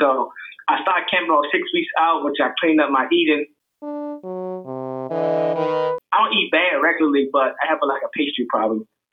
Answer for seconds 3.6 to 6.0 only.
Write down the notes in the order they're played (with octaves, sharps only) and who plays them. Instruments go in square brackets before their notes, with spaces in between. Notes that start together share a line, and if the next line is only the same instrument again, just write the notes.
[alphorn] D4
F#3
C3
[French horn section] D3 D#5 [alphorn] E3
[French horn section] D#3 [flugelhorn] B4